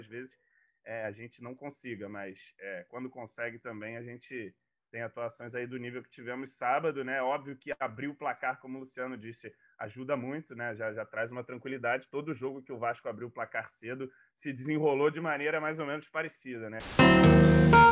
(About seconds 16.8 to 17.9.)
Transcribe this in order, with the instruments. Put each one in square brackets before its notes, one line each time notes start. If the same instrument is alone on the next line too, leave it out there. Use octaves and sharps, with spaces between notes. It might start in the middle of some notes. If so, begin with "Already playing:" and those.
[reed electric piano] D2 F#3 E4 [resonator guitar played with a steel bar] C4 [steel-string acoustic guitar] A#5
[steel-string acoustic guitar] D#2
[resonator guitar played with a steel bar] A#4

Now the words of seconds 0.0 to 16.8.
às vezes é, a gente não consiga, mas é, quando consegue também a gente tem atuações aí do nível que tivemos sábado, né? Óbvio que abrir o placar, como o Luciano disse, ajuda muito, né? Já, já traz uma tranquilidade. Todo jogo que o Vasco abriu o placar cedo se desenrolou de maneira mais ou menos parecida, né?